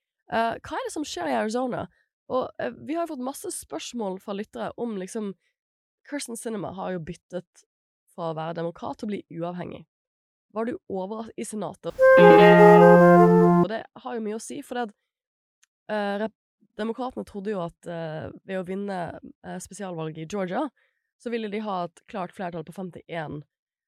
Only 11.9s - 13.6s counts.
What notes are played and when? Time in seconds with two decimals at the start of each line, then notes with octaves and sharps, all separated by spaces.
11.99 C5
12.18 F3 G#4
12.30 E3
12.38 F3 D#5
12.58 G#4
12.78 C5
12.97 F4
13.17 A4
13.36 F4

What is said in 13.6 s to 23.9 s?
Og det har jo mye å si, for det at uh, Demokratene trodde jo at uh, ved å vinne uh, spesialvalget i Georgia, så ville de ha et klart flertall på 51